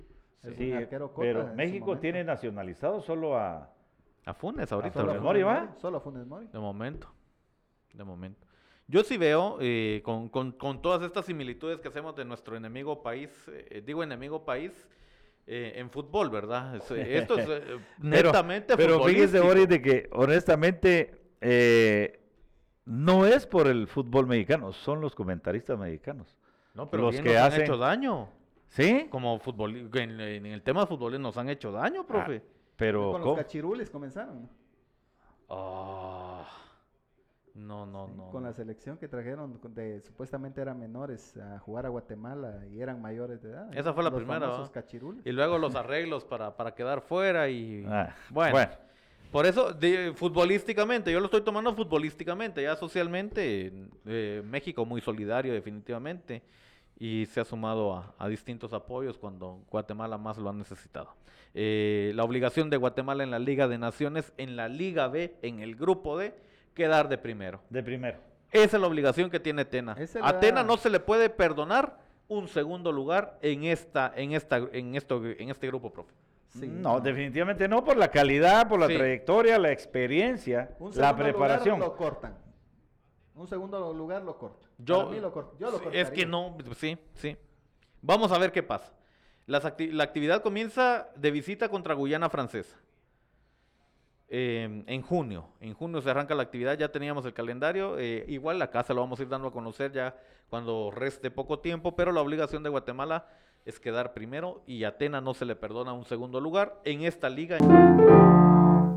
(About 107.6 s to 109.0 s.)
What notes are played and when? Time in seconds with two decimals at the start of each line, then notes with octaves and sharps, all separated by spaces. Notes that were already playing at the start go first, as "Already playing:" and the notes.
Already playing: F2 D3 A3 C4
107.69 F4
107.98 A4
108.07 D2 D3 F3 G4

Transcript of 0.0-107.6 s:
Es Sí, arquero Cota pero México tiene nacionalizado solo a... A Funes ahorita. Solo Funes ¿verdad? Mori, Funes ¿va? Solo Funes Mori. De momento. De momento. Yo sí veo, eh, con, con- con todas estas similitudes que hacemos de nuestro enemigo país, eh, digo enemigo país, eh, en fútbol, ¿verdad? Es, eh, esto es eh, netamente Pero, pero fíjese. Boris, de que honestamente eh, no es por el fútbol mexicano, son los comentaristas mexicanos. No, pero los bien que nos hacen- han hecho daño. ¿Sí? Como futbol, en, en el tema de fútbol nos han hecho daño, profe. Ah, pero Con los cachirules comenzaron. Ah, no, no, Sí, no. con no. la selección que trajeron, de, supuestamente eran menores a jugar a Guatemala y eran mayores de edad. Esa ¿no? fue la Los primera, cachirules. Y luego los arreglos para, para quedar fuera y... Ah, bueno, bueno. Por eso, de- futbolísticamente, yo lo estoy tomando futbolísticamente, ya socialmente, eh, México muy solidario definitivamente y se ha sumado a, a distintos apoyos cuando Guatemala más lo ha necesitado. Eh, la obligación de Guatemala en la Liga de Naciones, en la Liga B, en el grupo D, quedar de primero. De primero. Esa es la obligación que tiene Tena. Esa A la- Tena no se le puede perdonar un segundo lugar en esta, en esta, en esto, en este grupo, profe. Sí, no, definitivamente no, por la calidad, por la Sí. trayectoria, la experiencia, Un la segundo preparación. lugar lo cortan. Un segundo lugar lo cortan. Yo, Para mí lo cort- yo lo sí, es que no, sí, sí. Vamos a ver qué pasa. Las acti- la actividad comienza de visita contra Guyana Francesa. Eh, en junio, en junio se arranca la actividad, ya teníamos el calendario, eh, igual la casa lo vamos a ir dando a conocer ya cuando reste poco tiempo, pero la obligación de Guatemala es quedar primero y Atena no se le perdona un segundo lugar en esta liga,